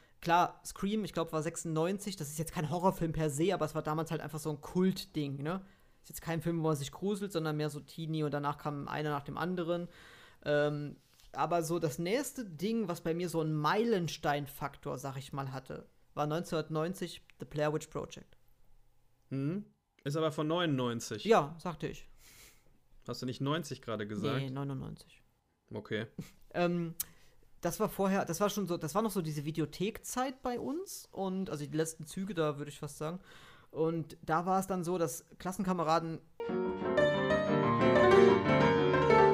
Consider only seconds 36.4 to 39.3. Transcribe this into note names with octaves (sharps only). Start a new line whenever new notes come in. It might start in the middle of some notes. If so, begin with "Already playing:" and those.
Already playing: A#4
F#3 A#3
G2
F#3 A3 C4
D3 D5
G3 C4
G2 D#5
D3 G3 A#3
A#2
F#3 A3 C4
A#2 D5
F#4
F#3 A#3 G4
G2
D3 A3 C4
F#2 A#4
D3 F#3
D3 C5
A#4
A3 C4 A4
G4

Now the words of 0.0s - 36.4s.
klar, Scream, ich glaube, war 96. Das ist jetzt kein Horrorfilm per se, aber es war damals halt einfach so ein Kultding, ne? Ist jetzt kein Film, wo man sich gruselt, sondern mehr so Teenie und danach kam einer nach dem anderen. Ähm, aber so das nächste Ding, was bei mir so einen Meilenstein-Faktor, sag ich mal, hatte, war 1990 The Blair Witch Project. Hm. Ist aber von 99. Ja, sagte ich. Hast du nicht 90 gerade gesagt? Nee, 99. Okay. Ähm, das war vorher, das war schon so, das war noch so diese Videothekzeit bei uns und also die letzten Züge, da würde ich fast sagen. Und da war es dann so, dass Klassenkameraden